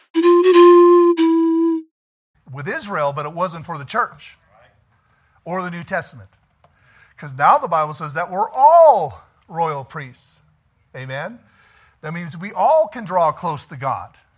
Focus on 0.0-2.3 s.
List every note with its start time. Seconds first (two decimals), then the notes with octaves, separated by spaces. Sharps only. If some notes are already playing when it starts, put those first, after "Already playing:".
0.15 E4
0.22 F4
0.43 F#4
0.53 F4
1.17 E4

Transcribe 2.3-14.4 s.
with Israel, but it wasn't for the church or the New Testament. Because now the Bible says that we're all royal priests. Amen? That means we all can draw close to God,